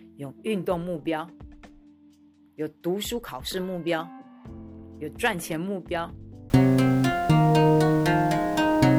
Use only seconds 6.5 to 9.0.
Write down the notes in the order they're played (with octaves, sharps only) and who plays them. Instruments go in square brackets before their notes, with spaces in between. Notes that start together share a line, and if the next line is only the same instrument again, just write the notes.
[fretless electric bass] C3 [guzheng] F#3
[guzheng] C4
F4
[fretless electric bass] D#3 [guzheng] A#3
[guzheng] D#4
F#4
F3
G#3
D#4
[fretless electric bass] C3 [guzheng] F#3